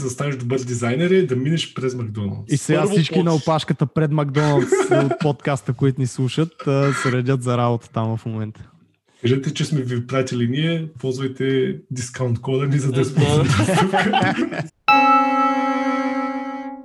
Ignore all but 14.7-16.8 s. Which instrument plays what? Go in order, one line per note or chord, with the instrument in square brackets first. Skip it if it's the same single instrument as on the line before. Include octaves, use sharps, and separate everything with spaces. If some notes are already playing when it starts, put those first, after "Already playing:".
[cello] C4 C#4 [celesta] G#5 [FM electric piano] E6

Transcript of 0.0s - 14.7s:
да станеш добър дизайнер е да минеш през Макдоналдс. И сега Първо всички поч... на опашката пред Макдоналдс от подкаста, които ни слушат, се редят за работа там в момента. Кажете, че сме ви пратили ние, ползвайте дискаунт кода ни за 10%